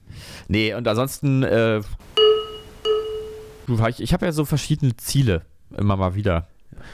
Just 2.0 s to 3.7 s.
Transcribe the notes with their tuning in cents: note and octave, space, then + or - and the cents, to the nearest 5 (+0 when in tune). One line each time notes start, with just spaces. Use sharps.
A4 -30
A4 -25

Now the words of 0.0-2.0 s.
Nee, und ansonsten, äh,